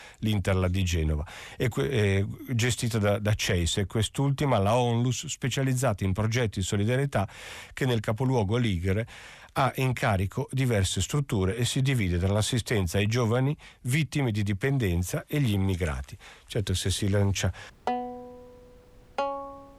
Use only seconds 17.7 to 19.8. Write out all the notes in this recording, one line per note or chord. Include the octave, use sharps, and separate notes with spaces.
B3
C#4